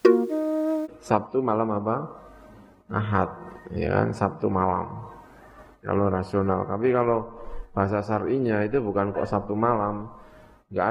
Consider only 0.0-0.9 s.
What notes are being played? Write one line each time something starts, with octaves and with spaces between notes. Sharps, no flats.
A#3 F4 F#4 A#4
D#4